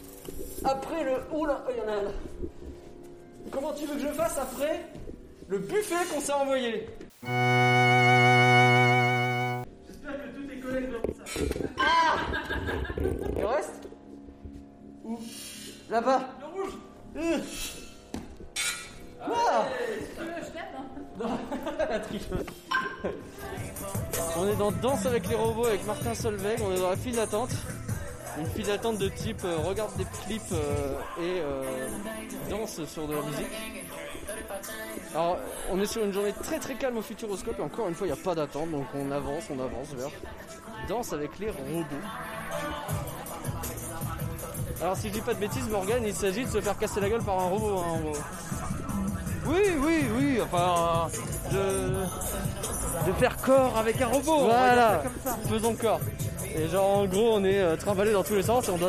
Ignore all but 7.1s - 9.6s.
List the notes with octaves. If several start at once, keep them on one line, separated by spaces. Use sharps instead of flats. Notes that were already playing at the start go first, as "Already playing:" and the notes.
B2 F#5